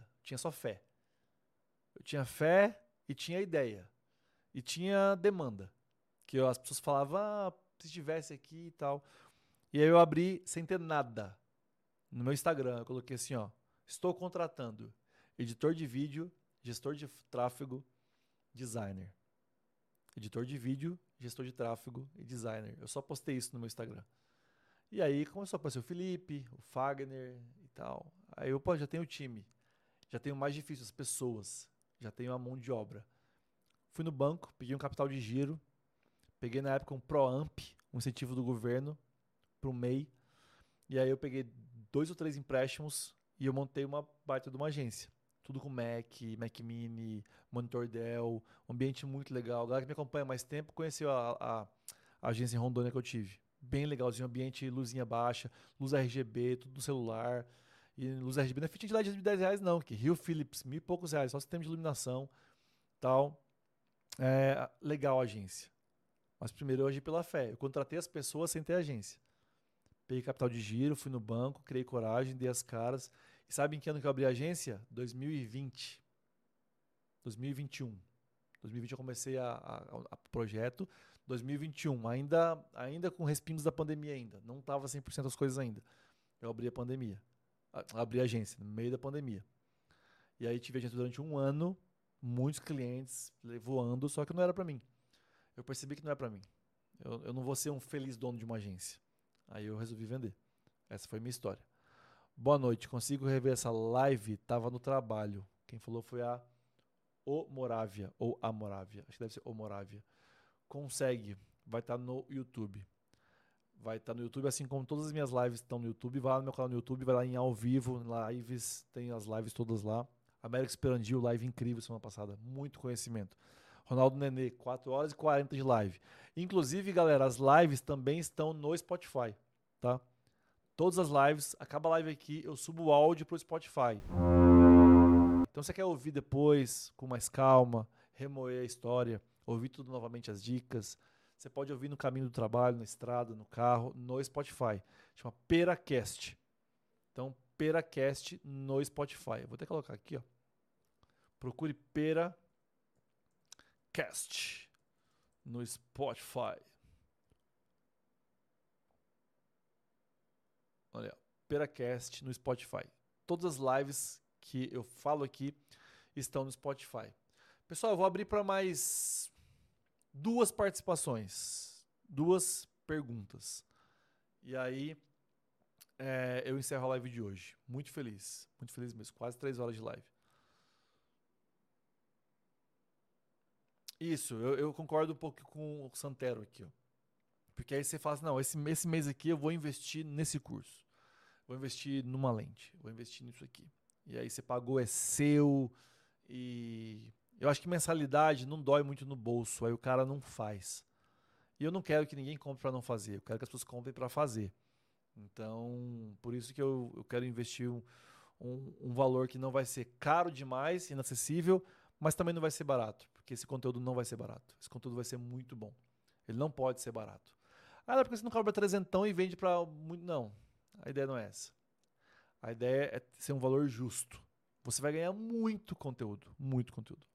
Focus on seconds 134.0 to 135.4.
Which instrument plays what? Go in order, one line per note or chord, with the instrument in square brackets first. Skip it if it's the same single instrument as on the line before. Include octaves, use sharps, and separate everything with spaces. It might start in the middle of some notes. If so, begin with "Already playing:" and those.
[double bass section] F2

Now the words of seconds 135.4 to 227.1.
Então, você quer ouvir depois, com mais calma, remoer a história, ouvir tudo novamente as dicas, você pode ouvir no caminho do trabalho, na estrada, no carro, no Spotify. Chama Peracast. Então, Peracast no Spotify. Vou até colocar aqui, ó. Procure Peracast no Spotify. Olha, Peracast no Spotify. Todas as lives que eu falo aqui estão no Spotify. Pessoal, eu vou abrir para mais duas participações, duas perguntas. E aí é, eu encerro a live de hoje. Muito feliz, muito feliz mesmo. Quase três horas de live. Isso, eu, eu, concordo um pouco com o Santero aqui, ó. Porque aí você fala assim, não, esse, esse mês aqui eu vou investir nesse curso. Vou investir numa lente, vou investir nisso aqui. E aí você pagou, é seu, e eu acho que mensalidade não dói muito no bolso, aí o cara não faz. E eu não quero que ninguém compre para não fazer, eu quero que as pessoas comprem para fazer. Então, por isso que eu, eu quero investir um, um, um, valor que não vai ser caro demais, inacessível, mas também não vai ser barato, porque esse conteúdo não vai ser barato. Esse conteúdo vai ser muito bom. Ele não pode ser barato. Ah, é porque você não cobra trezentão e vende para muito. Não, a ideia não é essa. A ideia é ser um valor justo. Você vai ganhar muito conteúdo, muito conteúdo.